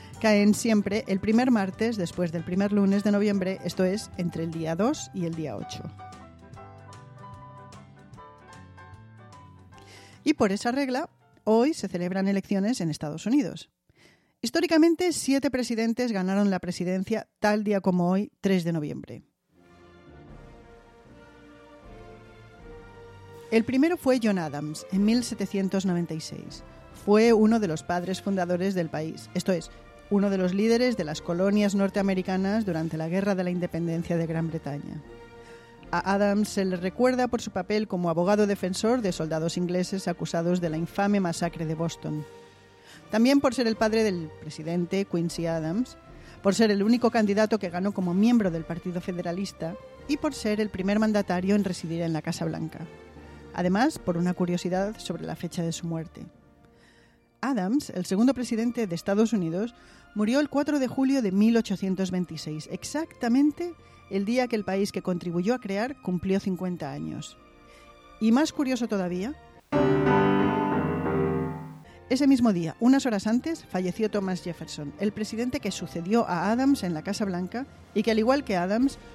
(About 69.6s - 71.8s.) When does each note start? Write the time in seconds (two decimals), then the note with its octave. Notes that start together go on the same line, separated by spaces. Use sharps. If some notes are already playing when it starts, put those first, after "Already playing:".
69.72 D2 C3 G3 D4
70.06 G2 D3 G3 B3
70.39 G2 D3 G#3
70.71 F2 D#3 G#3
71.05 F2 D#3 G3